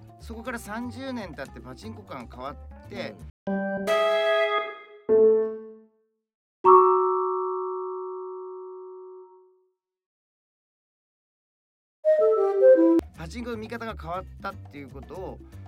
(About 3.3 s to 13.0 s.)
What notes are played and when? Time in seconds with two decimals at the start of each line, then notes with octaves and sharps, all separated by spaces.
3.47 G3
3.87 G#4 E5
5.09 A3
6.64 F#4 A#5 C#6 D6 E6
12.05 D#5
12.20 A4
12.36 G4
12.61 C5
12.76 E4